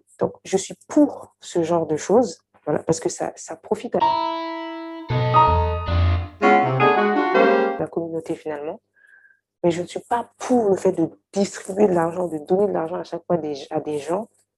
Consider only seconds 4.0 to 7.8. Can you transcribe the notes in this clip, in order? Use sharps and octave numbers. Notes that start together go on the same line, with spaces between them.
E4 A#5
B2 A4 D#5
A#5 D#6
E2
F2 D4 F4
G#3 B3 C#4 E4 F4
C3
A3 B3 D4 D#4 G#4
G#3 F#4
D4 F4 F#4
G3 G#3 A#3 C#4 G4 C5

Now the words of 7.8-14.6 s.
la communauté finalement. Mais je ne suis pas pour le fait de distribuer de l'argent, de donner de l'argent à chaque fois des, à des gens